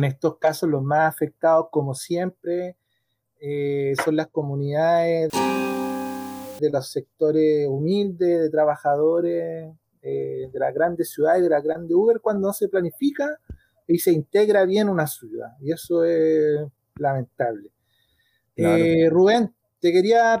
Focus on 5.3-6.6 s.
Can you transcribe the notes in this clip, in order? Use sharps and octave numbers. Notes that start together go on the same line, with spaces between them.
G2 C4 G4 G#5 A#5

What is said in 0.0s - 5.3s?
estos casos los más afectados, como siempre, eh, son las comunidades